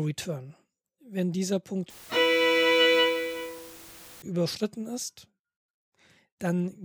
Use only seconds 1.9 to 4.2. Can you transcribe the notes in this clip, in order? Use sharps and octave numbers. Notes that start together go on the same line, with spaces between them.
E4 B4